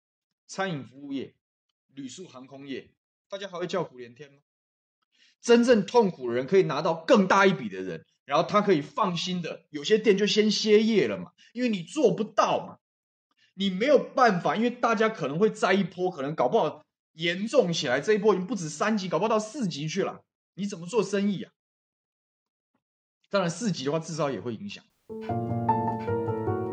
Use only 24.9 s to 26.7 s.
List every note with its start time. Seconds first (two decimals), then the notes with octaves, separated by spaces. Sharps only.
25.10 A3
25.29 A#2 F5
25.49 A#2
25.68 A3 A5
25.87 A3 A5
26.07 A2 A#4
26.27 A2 A4
26.47 A2 F#4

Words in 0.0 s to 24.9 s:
餐饮服务业、旅宿航空业，大家还会叫苦连天吗？真正痛苦的人可以拿到更大一笔的人，然后他可以放心的，有些店就先歇业了嘛，因为你做不到嘛，你没有办法，因为大家可能会栽一波，可能搞不好严重起来，这一波已经不止三级，搞不好到四级去了，你怎么做生意啊？当然，四级的话至少也会影响。